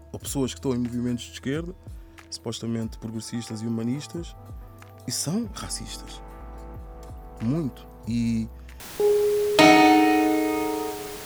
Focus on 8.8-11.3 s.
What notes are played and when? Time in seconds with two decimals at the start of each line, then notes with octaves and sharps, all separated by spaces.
9.00 G#4
9.59 D#4 A4 F#5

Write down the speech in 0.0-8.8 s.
ou pessoas que estão em movimentos de esquerda, supostamente progressistas e humanistas, e são racistas. Muito. E,